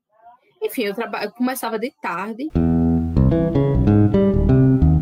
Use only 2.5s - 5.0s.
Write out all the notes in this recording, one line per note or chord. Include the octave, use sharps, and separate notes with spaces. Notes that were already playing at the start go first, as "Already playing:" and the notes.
E2
C2
E3
C#3
B1
G#2
G3
D1
C3
D#2